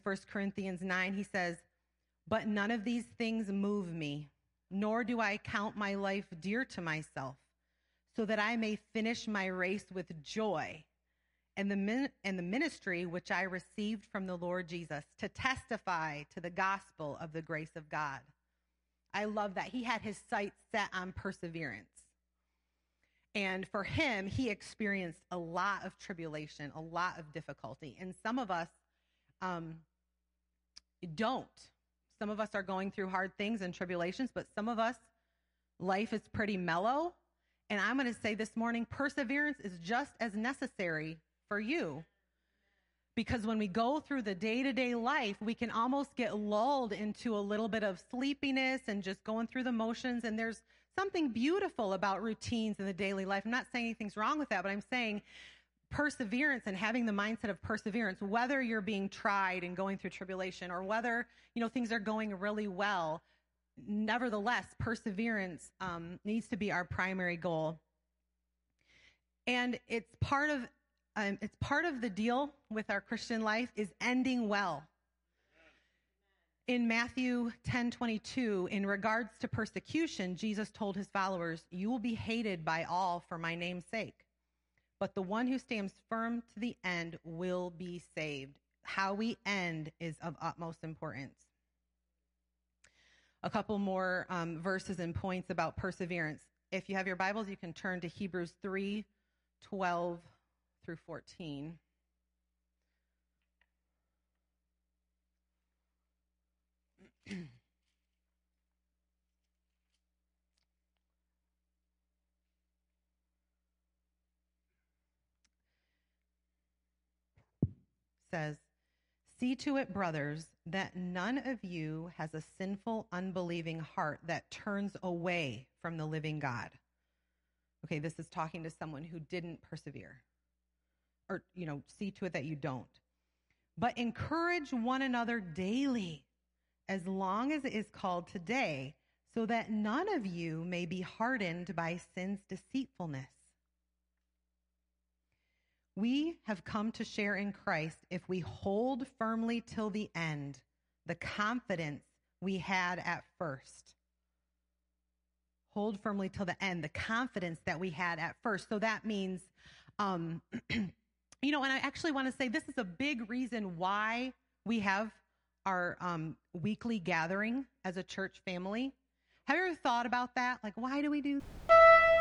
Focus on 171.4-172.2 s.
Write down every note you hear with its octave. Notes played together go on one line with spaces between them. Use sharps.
E5